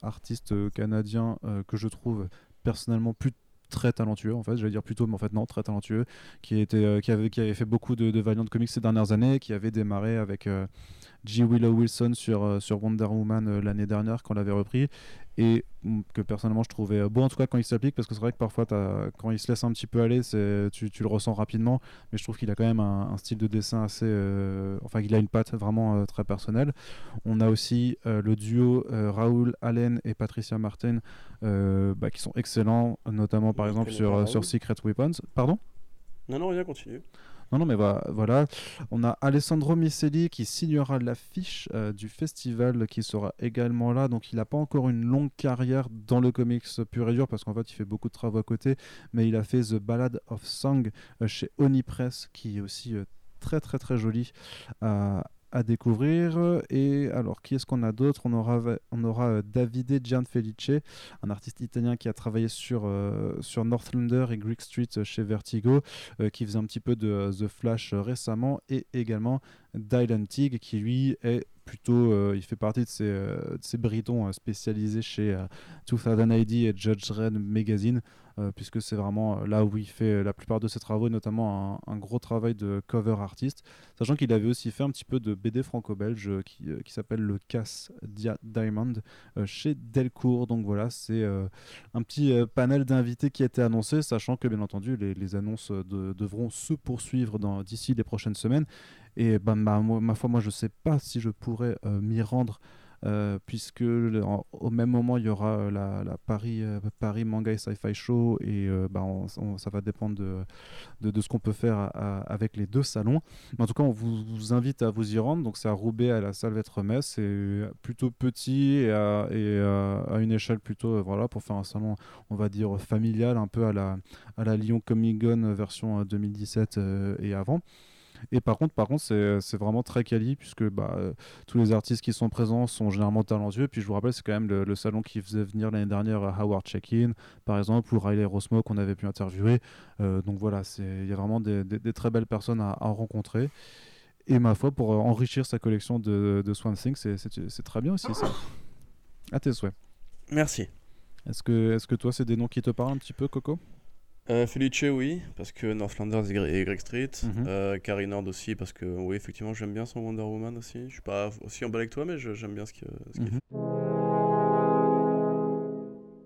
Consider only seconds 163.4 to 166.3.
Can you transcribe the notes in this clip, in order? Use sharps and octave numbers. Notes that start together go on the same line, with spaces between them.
C3 E3 G#3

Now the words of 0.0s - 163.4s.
artiste canadien que je trouve personnellement plus très talentueux en fait, j'allais dire plutôt, mais en fait non, très talentueux, qui, était, qui, avait, qui avait fait beaucoup de, de Valiant Comics ces dernières années, qui avait démarré avec G. Willow Wilson sur, sur Wonder Woman l'année dernière quand on l'avait repris, et mm, que personnellement je trouvais euh, beau en tout cas quand il s'applique parce que c'est vrai que parfois quand il se laisse un petit peu aller tu, tu, le ressens rapidement mais je trouve qu'il a quand même un, style de dessin assez euh, enfin il a une patte vraiment euh, très personnelle. On a aussi le duo Raoul Allen et Patricia Martin bah, qui sont excellents notamment par exemple sur, sur Secret Weapons. Pardon? Non non rien continue non, non, mais voilà. On a Alessandro Micelli qui signera l'affiche euh, du festival qui sera également là. Donc, il n'a pas encore une longue carrière dans le comics pur et dur parce qu'en fait, il fait beaucoup de travaux à côté. Mais il a fait The Ballad of Song euh, chez Oni Press qui est aussi euh, très, très, très joli découvrir. Et alors, qui est-ce qu'on a d'autre? On aura, on aura euh, Davide Gianfelice, un artiste italien qui a travaillé sur, euh, sur Northlander et Greek Street chez Vertigo, euh, qui faisait un petit peu de The Flash récemment, et également Dylan Tig, qui lui est plutôt, il fait partie de ces, de ces britons spécialisés chez 2000 et Judge Red Magazine. Euh, puisque c'est vraiment euh, là où il fait la plupart de ses travaux, notamment un, gros travail de cover artiste, sachant qu'il avait aussi fait un petit peu de BD franco-belge euh, qui, qui s'appelle le Cass Diamond chez Delcourt. Donc voilà, c'est un petit panel d'invités qui a été annoncé, sachant que bien entendu les, annonces devront se poursuivre d'ici les prochaines semaines. Et bah, ma, ma, foi, moi je sais pas si je pourrais m'y rendre euh, puisque au même moment il y aura euh, la, Paris, euh, Paris Manga et Sci-Fi Show et bah, ça va dépendre de, de, ce qu'on peut faire avec les deux salons. Mais en tout cas, on vous, invite à vous y rendre. Donc c'est à Roubaix à la salle Metz. C'est plutôt petit et, à, et à, une échelle plutôt voilà pour faire un salon, on va dire familial, un peu à la, à la Lyon Comic Con version 2017 et avant. Et par contre, par contre, c'est vraiment très quali puisque bah, euh, tous les artistes qui sont présents sont généralement talentueux. Puis je vous rappelle, c'est quand même le, salon qui faisait venir l'année dernière euh, Howard Check-in, par exemple, ou Riley Rosmo qu'on avait pu interviewer. Euh, donc voilà, il y a vraiment des, très belles personnes à, rencontrer. Et ma foi, pour enrichir sa collection de, de Swamp Thing, c'est très bien aussi ça. À tes souhaits. Merci. Est-ce que, est -ce que toi, c'est des noms qui te parlent un petit peu, Coco? Euh, Felice, oui, parce que Northlanders et Greg Street. Euh, Carrie Nord aussi, parce que oui, effectivement, j'aime bien son Wonder Woman aussi. Je suis pas aussi en bas avec toi, mais j'aime bien ce qu'il mhm.